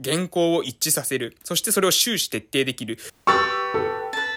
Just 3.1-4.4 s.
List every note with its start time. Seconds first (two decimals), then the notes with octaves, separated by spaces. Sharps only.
3.27 G4 B4 B5 C#6 E6 A6
3.74 A4
4.13 B4 A5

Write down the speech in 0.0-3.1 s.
原稿を一致させる。そしてそれを終始徹底できる。